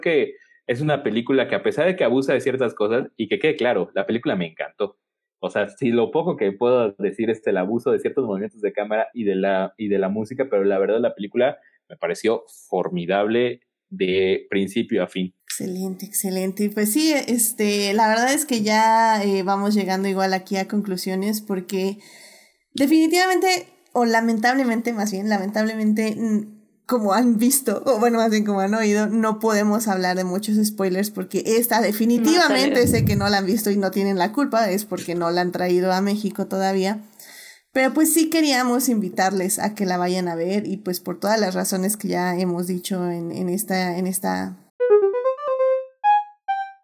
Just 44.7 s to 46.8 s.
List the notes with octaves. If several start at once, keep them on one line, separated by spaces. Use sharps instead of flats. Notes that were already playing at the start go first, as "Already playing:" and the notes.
B4
G#4
G4
B4
C5
D5
C5
C5
G#5
G5